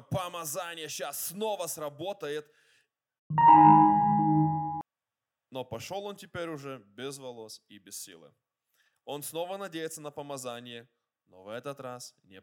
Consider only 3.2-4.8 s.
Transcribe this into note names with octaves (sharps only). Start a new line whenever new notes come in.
D#3
A#5
D#4 G#5 B5
G#3
D#3
D#3
D#4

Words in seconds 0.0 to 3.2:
помазание сейчас снова сработает,